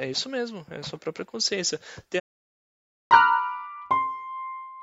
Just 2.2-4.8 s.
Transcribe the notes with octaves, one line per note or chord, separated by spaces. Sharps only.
A#5 B5 D6 F6 F#6
C6